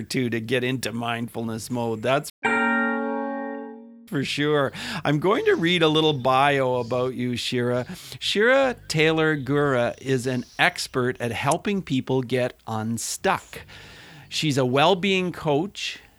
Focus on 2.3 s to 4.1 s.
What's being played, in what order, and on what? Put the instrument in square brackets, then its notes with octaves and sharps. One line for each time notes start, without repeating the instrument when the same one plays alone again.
[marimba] A#3 [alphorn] C#4 [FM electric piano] A4 [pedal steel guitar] G5 A#5 F6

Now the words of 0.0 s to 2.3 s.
two to get into mindfulness mode. That's